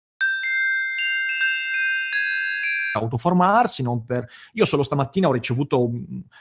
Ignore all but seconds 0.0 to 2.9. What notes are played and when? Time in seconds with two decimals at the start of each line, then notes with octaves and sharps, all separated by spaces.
0.21 G6
0.43 C7
0.98 F7
1.29 E7
1.41 G6
1.74 D#7
2.13 G#6
2.63 D7